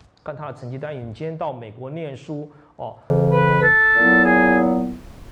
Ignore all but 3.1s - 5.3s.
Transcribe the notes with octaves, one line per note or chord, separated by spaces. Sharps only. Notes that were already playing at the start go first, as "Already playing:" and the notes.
Already playing: F2 C#3 E3
B4
A4
A#2 F#3 B3 E4
G#4